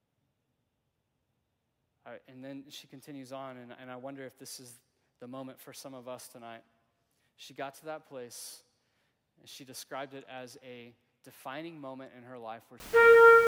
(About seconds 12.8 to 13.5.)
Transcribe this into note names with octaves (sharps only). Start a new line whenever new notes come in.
A#4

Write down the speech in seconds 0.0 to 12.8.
And then she continues on, and, and I wonder if this is the moment for some of us tonight. She got to that place, and she described it as a defining moment in her life where